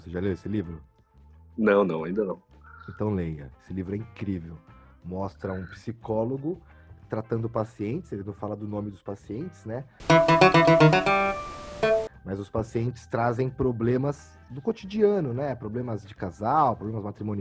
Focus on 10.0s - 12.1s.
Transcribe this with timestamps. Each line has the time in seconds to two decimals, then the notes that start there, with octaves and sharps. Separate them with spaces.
10.10 E3
10.28 E3
10.41 F#3
10.54 E3
10.67 E3
10.80 D#3
10.93 F#3
11.06 G3
11.83 A3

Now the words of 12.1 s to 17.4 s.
Mas os pacientes trazem problemas do cotidiano, né? Problemas de casal, problemas